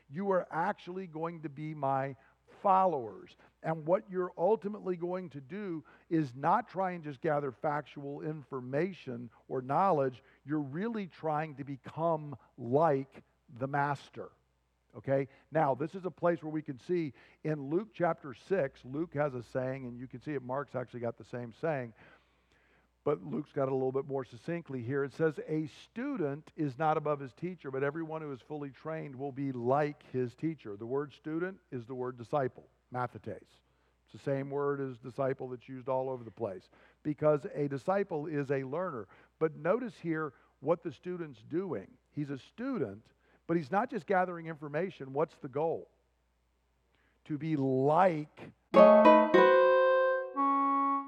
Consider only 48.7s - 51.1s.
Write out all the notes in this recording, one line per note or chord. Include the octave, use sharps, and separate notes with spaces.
A3 G#4 C#5 D#5
D#4 B4
F#4 B4 C5
C#4